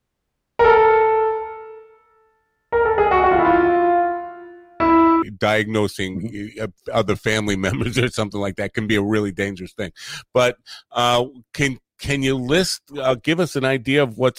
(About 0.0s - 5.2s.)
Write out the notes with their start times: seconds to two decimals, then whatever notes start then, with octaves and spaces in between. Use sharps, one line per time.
0.59 A#4
0.64 A4
2.72 A#4
2.85 A4
2.98 G#4
3.11 F#4
3.24 F#4
3.31 F4
3.39 E4
3.45 F4
4.80 E4